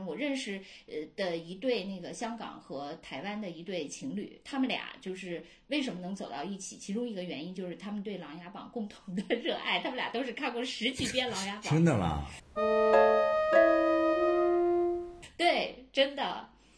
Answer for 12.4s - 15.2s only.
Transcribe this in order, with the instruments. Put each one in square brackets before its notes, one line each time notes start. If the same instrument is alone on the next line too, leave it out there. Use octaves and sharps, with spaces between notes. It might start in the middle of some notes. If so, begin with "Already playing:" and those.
[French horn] A3 [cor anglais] D#5
[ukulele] C#5 F5 A5
[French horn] E4 [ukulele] C#5 E5
[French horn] F4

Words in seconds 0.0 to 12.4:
我认识呃的一对那个香港和台湾的一对情侣，他们俩就是为什么能走到一起？其中一个原因就是他们对《琅琊榜》共同的热爱，他们俩都是看过十几遍《琅琊榜》。真的吗？